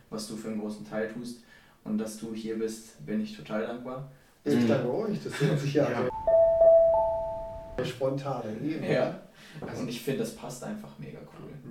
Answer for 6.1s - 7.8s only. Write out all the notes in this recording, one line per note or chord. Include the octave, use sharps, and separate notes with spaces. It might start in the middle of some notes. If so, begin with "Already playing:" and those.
Already playing: A5
E5
E5
A5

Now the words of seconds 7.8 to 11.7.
so spontan ergeben. Ja. Also und ich finde, das passt einfach mega cool.